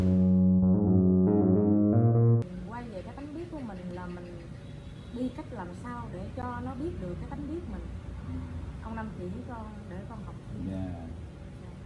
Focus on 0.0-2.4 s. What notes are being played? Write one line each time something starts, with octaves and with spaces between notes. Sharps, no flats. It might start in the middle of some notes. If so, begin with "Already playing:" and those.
Already playing: F#2
F#2
G#2
F#2
G#2
F#2
G#2
A#2
A#2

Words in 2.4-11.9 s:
quay về cái tánh biết của mình là mình đi cách làm sao để cho nó biết được cái tánh biết mình ông năm chỉ con để con học Dạ. Dạ, ơn.